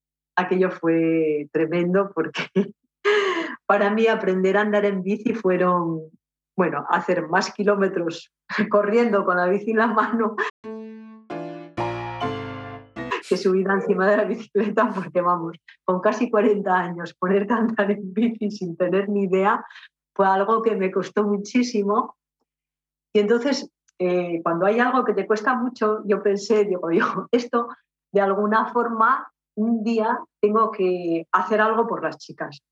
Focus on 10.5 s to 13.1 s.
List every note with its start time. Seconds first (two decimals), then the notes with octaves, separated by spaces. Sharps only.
10.64 A3
11.30 E3 D4 F4
11.77 A#1 F4 D5 G#5 A#5
12.20 G#1 C3 A4 F5 C6 F#7
12.96 C2 B3 A#6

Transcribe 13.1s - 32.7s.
que subir encima de la bicicleta, porque vamos, con casi 40 años, poner a andar en bici sin tener ni idea fue algo que me costó muchísimo. Y entonces, eh, cuando hay algo que te cuesta mucho, yo pensé, digo yo, esto de alguna forma un día tengo que hacer algo por las chicas.